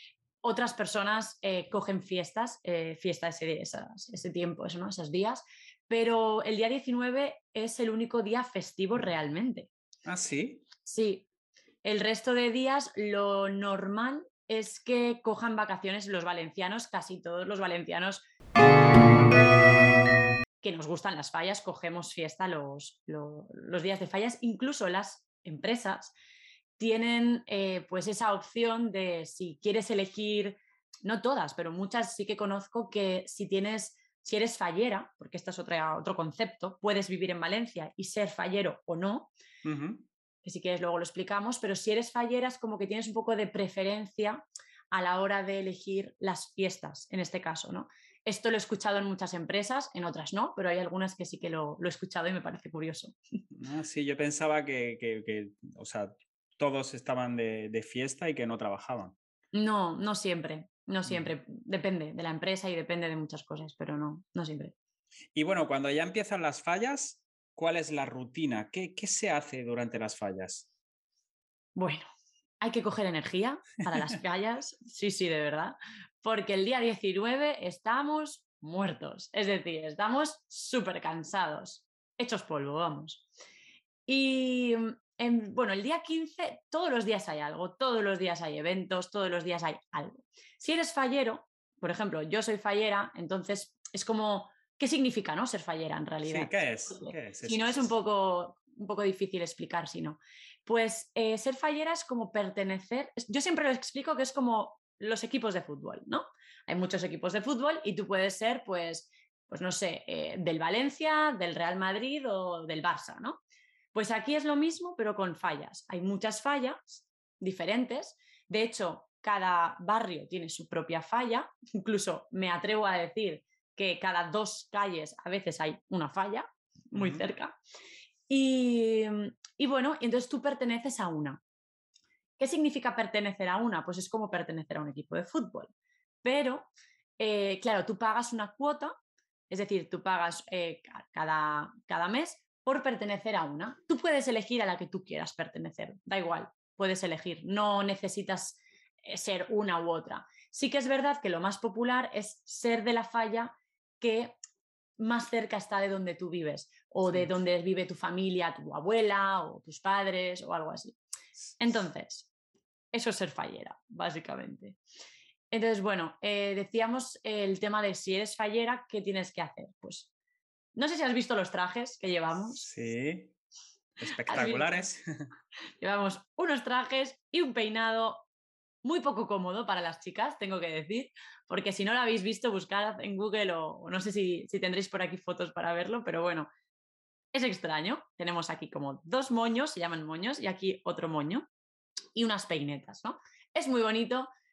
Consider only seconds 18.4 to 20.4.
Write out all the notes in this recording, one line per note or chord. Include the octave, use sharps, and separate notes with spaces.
B2 D3 F4 G#4 D6
A#2
B2 B3 E5 D#7
A#6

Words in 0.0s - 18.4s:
otras personas eh, cogen fiestas, eh, fiestas ese, ese tiempo, eso, ¿no? esos días, pero el día 19 es el único día festivo realmente. Ah, sí. Sí. El resto de días lo normal es que cojan vacaciones los valencianos, casi todos los valencianos